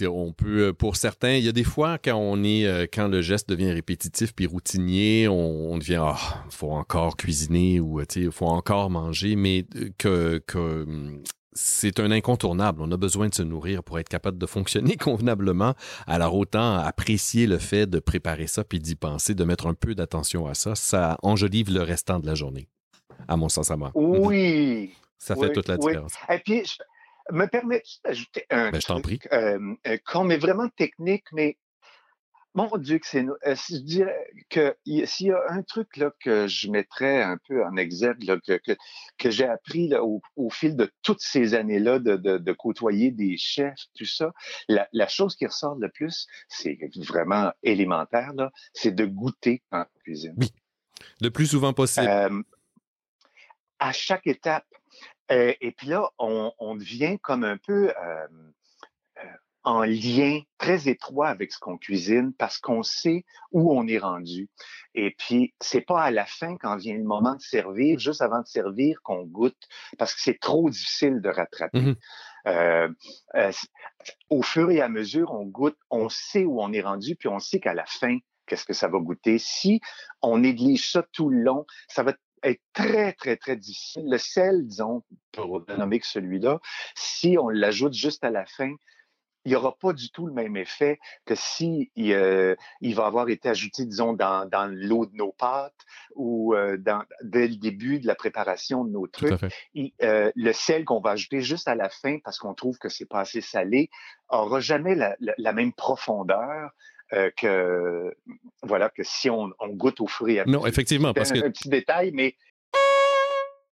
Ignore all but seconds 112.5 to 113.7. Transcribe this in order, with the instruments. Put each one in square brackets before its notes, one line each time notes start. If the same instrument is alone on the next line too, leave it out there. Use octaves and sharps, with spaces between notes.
[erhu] C#5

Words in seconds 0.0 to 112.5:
on peut, euh, pour certains, il y a des fois quand on est, euh, quand le geste devient répétitif puis routinier, on, devient, ah, faut encore cuisiner ou il faut encore manger, mais euh, que, que hum, c'est un incontournable. On a besoin de se nourrir pour être capable de fonctionner convenablement. Alors autant apprécier le fait de préparer ça puis d'y penser, de mettre un peu d'attention à ça, ça enjolive le restant de la journée. À mon sens à moi. Oui. Ça fait toute la différence. Et puis, me permets-tu d'ajouter un ben, truc euh, euh, qu'on met vraiment technique, mais mon Dieu que c'est... Euh, je dirais que s'il y a un truc là, que je mettrais un peu en exergue, là, que, que, que j'ai appris là, au, au, fil de toutes ces années-là de, de, de, côtoyer des chefs, tout ça, la, la chose qui ressort le plus, c'est vraiment élémentaire, là, c'est de goûter en cuisine. Oui, le plus souvent possible. Euh, à chaque étape. Euh, et puis là, on, on, devient comme un peu euh, euh, en lien très étroit avec ce qu'on cuisine parce qu'on sait où on est rendu. Et puis, c'est pas à la fin, quand vient le moment de servir, juste avant de servir, qu'on goûte parce que c'est trop difficile de rattraper. Mm-hmm. euh, euh, au fur et à mesure, on goûte, on sait où on est rendu, puis on sait qu'à la fin, qu'est-ce que ça va goûter. Si on néglige ça tout le long, ça va est très, très, très difficile. Le sel, disons, pour nommer que celui-là, si on l'ajoute juste à la fin, il n'y aura pas du tout le même effet que si euh, il va avoir été ajouté, disons, dans, dans l'eau de nos pâtes ou euh, dans, dès le début de la préparation de nos trucs. euh, le sel qu'on va ajouter juste à la fin parce qu'on trouve que c'est pas assez salé aura jamais la, la même profondeur euh, que voilà que si on, on, goûte au fruit à Non, effectivement, parce un, que un petit détail, mais